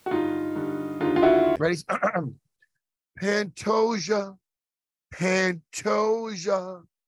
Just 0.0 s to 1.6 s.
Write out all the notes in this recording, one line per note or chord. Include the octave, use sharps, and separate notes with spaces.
F#4
G2 D3 D#4 F4
G2 D3
D#2 D3 D#4 F4
F4
E4 F#4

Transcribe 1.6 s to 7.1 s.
Ready? Pantoja, Pantoja,